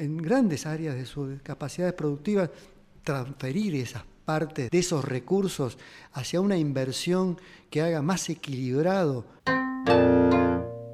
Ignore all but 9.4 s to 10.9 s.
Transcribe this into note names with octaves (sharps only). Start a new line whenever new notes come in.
C4
F2 A#2 A5
F4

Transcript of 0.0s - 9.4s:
en grandes áreas de sus capacidades productivas, transferir esas partes de esos recursos hacia una inversión que haga más equilibrado